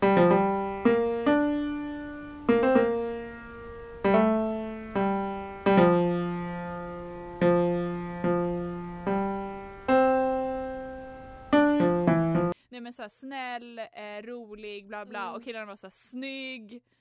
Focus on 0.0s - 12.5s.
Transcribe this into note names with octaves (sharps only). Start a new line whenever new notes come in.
G3
F3
G3
A#3
D4
A#3
C4
A#3
G3
A3
G3
G3
F3
F3
F3
G3
C4
D4
F3
E3
F3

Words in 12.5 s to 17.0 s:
Nej men så här, snäll, eh, rolig, bla bla Mm. och killarna var så här, snygg,